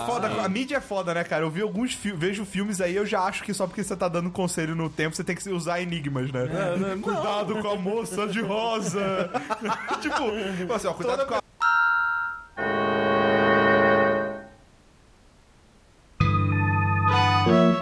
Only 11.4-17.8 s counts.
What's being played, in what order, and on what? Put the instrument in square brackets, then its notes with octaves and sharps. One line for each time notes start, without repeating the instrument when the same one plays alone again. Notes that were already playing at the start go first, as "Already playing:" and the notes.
[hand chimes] A#5 E6 F6 G6
[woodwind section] D#2 A2 C#3 G#3 F#4 G5
[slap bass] G2 D3 E3 [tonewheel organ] D#6
[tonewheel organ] A5 D#6
[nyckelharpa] B4 F#5
[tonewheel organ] F3 A#3 [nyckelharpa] C#5 E5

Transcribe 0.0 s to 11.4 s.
É foda, a mídia é foda, né, cara? Eu vi alguns filmes, vejo filmes aí, eu já acho que só porque você tá dando conselho no tempo, você tem que usar enigmas, né? Cuidado com a moça de rosa. tipo, assim, ó, cuidado Toda com a...